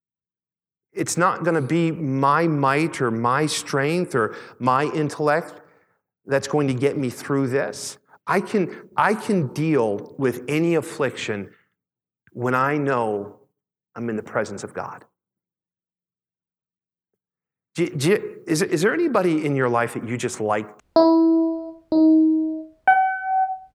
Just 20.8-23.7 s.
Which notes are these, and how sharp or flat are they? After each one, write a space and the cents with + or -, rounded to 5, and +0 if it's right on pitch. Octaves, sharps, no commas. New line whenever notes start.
E4 -15
D#4 +25
F#5 +45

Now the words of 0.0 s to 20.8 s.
It's not going to be my might or my strength or my intellect that's going to get me through this. I can, I can deal with any affliction when I know I'm in the presence of God. Do you, do you, is, is there anybody in your life that you just like